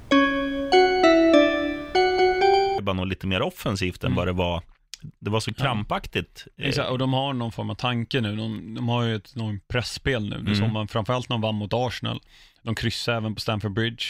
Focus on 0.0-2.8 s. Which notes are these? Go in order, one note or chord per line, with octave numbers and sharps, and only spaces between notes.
C#4 C#5
F#4 F#5
E4 E5
D4 D5
F#4 F#5
F#4 F#5
G4 G5
G5